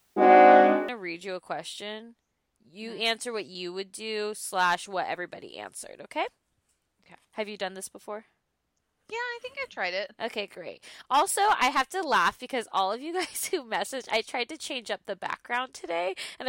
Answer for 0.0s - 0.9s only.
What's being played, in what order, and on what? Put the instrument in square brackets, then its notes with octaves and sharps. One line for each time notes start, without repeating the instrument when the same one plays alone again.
[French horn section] G#3 C4 D4 D#4 F#4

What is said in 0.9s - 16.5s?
to read you a question. You mm-hmm. answer what you would do slash what everybody answered. Okay. Okay. Have you done this before? Yeah, I think I tried it. Okay, great. Also, I have to laugh because all of you guys who messaged, I tried to change up the background today, and